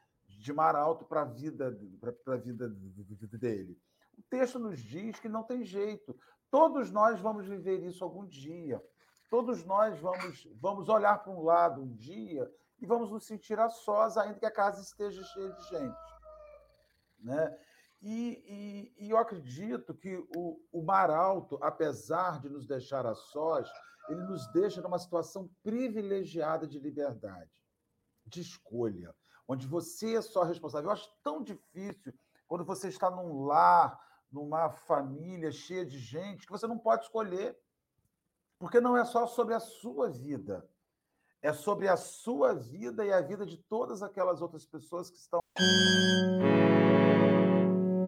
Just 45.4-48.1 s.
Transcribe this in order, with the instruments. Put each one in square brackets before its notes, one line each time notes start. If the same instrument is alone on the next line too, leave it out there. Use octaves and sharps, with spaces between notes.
[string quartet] G#2 G6 G#6 [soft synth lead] F#3
[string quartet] A2 C#3 E3